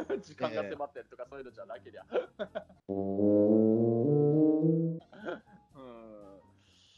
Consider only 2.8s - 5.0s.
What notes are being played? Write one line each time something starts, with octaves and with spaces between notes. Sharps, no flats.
G2
G#2
A2
A#2
D3
D#3
E3